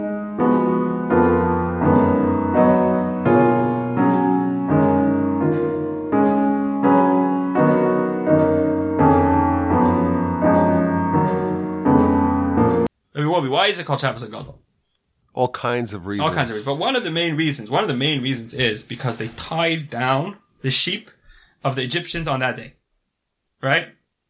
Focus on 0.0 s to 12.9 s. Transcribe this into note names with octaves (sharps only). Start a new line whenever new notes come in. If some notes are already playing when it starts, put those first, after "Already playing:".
Already playing: G#3 D#4
F3 G#3 B3 F#4
F2 F3 B3 F4 A#4
F#2 D#3 G#3 B3
F#3 B3 D#4 F#4
B2 A#3 F4 G#4 C#5
F#3 C#4 G#4
F#2 D#3 G#3 C#4
D#3 A#3 F4
G#3 C#4 G#4
F#3 C#4 G#4 B4
D#3 F#3 B3 D#4 F#4
F#2 D#3 A#3 D#4
F2 D#3 A#3 C#4 G#4
F#2 F3 B3
F#2 F3 G#3 D#4
D#3 F#3 A#3
F2 C#3 G#3 B3
A#2 F3 A#3